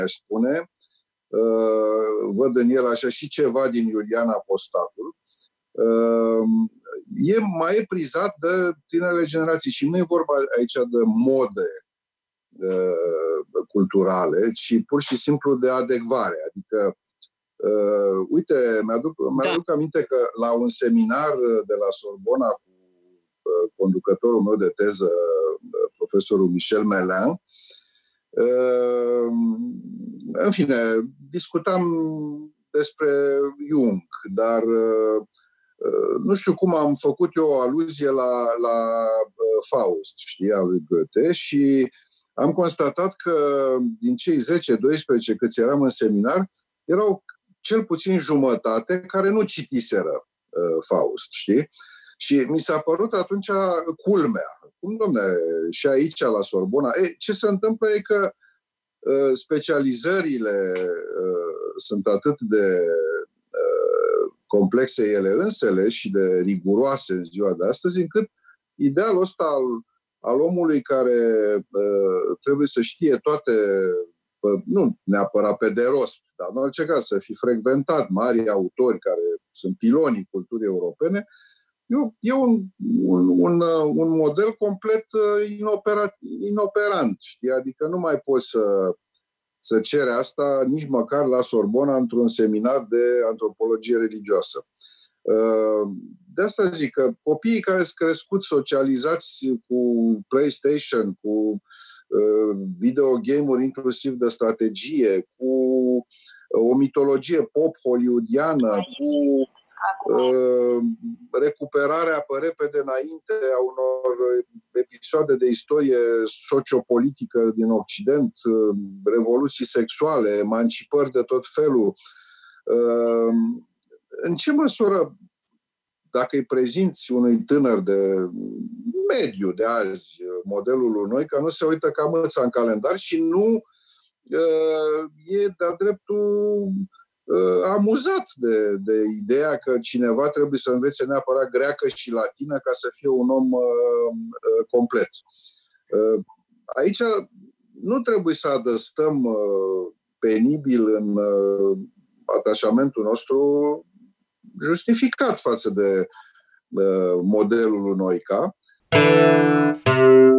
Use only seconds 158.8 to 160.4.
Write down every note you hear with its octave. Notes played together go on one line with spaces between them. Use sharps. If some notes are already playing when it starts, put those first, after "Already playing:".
D3 E3
C3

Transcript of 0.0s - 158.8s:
aș spune, Uh, văd în el așa și ceva din Iulian Apostatul, uh, e mai e prizat de tinerele generații și nu e vorba aici de mode uh, culturale, ci pur și simplu de adecvare. Adică, uite, mi-aduc, mi-aduc da. aminte că la un seminar de la Sorbona cu conducătorul meu de teză, profesorul Michel Melin, în fine, discutam despre Jung, dar uh, nu știu cum am făcut eu o aluzie la, la uh, Faust, știi, al lui Goethe, și am constatat că din cei 10-12 câți eram în seminar, erau cel puțin jumătate care nu citiseră uh, Faust, știi? Și mi s-a părut atunci culmea. Cum, domne, și aici la Sorbona, e, ce se întâmplă e că Uh, specializările uh, sunt atât de uh, complexe ele însele și de riguroase în ziua de astăzi, încât idealul ăsta al, al omului care trebuie să știe toate, nu neapărat pe de rost, dar în orice caz să fi frecventat mari autori care sunt pilonii culturii europene, e un, un, un, un model complet uh, inoperat, inoperant, știi? Adică nu mai poți să, să cere asta nici măcar la Sorbona într-un seminar de antropologie religioasă. Uh, de asta zic că copiii care sunt crescuți socializați cu PlayStation, cu uh, videogame-uri inclusiv de strategie, cu o mitologie pop hollywoodiană, cu Uh, recuperarea pe repede înainte a unor episoade de istorie sociopolitică din Occident, uh, revoluții sexuale, emancipări de tot felul. Uh, în ce măsură, dacă îi prezinți unui tânăr de mediu de azi, modelul lui noi, că nu se uită ca măța în calendar și nu e de-a dreptul amuzat de, de ideea că cineva trebuie să învețe neapărat greacă și latină ca să fie un om complet. Aici nu trebuie să adăstăm penibil în atașamentul nostru justificat față de modelul Noica,